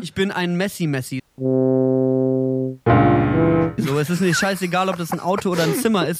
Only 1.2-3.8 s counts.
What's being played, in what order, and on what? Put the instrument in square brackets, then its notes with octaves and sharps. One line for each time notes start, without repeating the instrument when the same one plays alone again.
[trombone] C3
[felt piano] C#2 G2 A#2
[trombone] E3